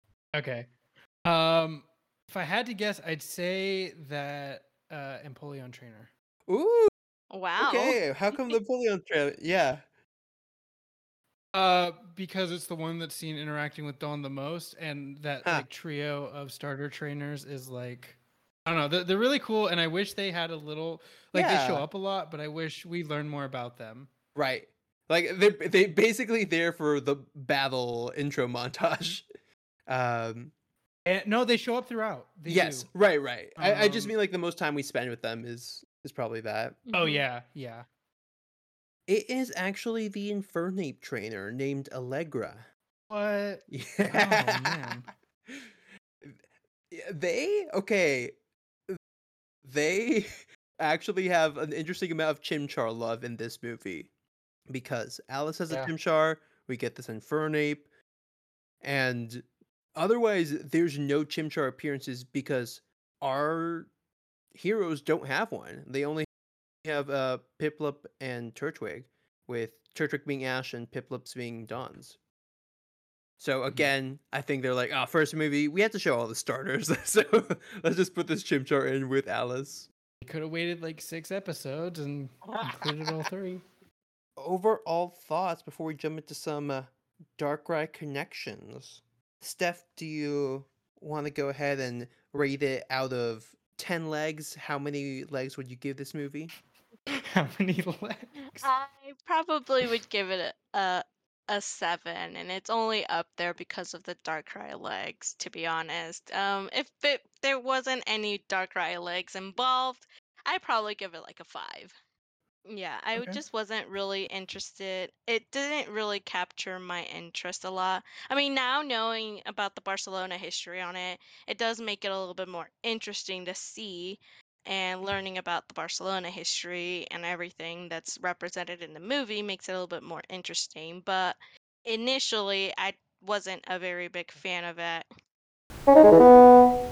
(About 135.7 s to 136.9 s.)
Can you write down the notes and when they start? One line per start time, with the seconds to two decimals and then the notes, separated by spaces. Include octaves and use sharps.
135.88 C#4
135.96 D#4
136.04 G#3
136.12 E3
136.20 B3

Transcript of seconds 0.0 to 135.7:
Okay. Um, if I had to guess, I'd say that uh, Empoleon trainer. Ooh, Wow. okay. How come the Empoleon Trainer? Yeah. Uh, because it's the one that's seen interacting with Dawn the most, and that Huh. like trio of starter trainers is like, I don't know, they're, they're really cool, and I wish they had a little like they show up a lot, but I wish we learned more about them. Right. Like they they basically there for the battle intro montage. Um And no, they show up throughout. They yes, do. right, right. I, I just Um, mean like the most time we spend with them is is probably that. Oh Mhm. yeah, yeah. It is actually the Infernape trainer named Allegra. What? Yeah. Oh man. They okay. They actually have an interesting amount of Chimchar love in this movie because Alice has Yeah. a Chimchar. We get this Infernape, and otherwise, there's no Chimchar appearances because our heroes don't have one. They only have uh, Piplup and Turtwig, with Turtwig being Ash and Piplup's being Dawn's. So again, I think they're like, oh, first movie, we have to show all the starters. so let's just put this Chimchar in with Alice. We could have waited like six episodes and included all three. Overall thoughts before we jump into some uh, Darkrai connections. Steph, do you want to go ahead and rate it out of 10 legs? How many legs would you give this movie? How many legs? I probably would give it a, a a seven, and it's only up there because of the Darkrai legs. To be honest, um, if it, there wasn't any Darkrai legs involved, I'd probably give it like a five. Yeah, I Okay. just wasn't really interested. It didn't really capture my interest a lot. I mean, now knowing about the Barcelona history on it, it does make it a little bit more interesting to see and learning about the Barcelona history and everything that's represented in the movie makes it a little bit more interesting. But initially, I wasn't a very big fan of it.